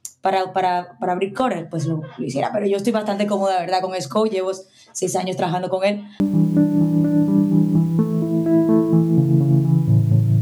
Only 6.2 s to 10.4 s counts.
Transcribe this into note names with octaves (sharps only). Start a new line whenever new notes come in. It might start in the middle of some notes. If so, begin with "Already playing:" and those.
Already playing: G3 D4
E3
D4
E3
D4
G3
E3
E3
A3
E4
E4
A3
E3
C#3
C#3
E3
A2
A2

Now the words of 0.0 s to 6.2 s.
para, para, para, abrir core, pues lo, lo, hiciera, pero yo estoy bastante cómoda, ¿verdad? Con Scope, llevo seis años trabajando con él,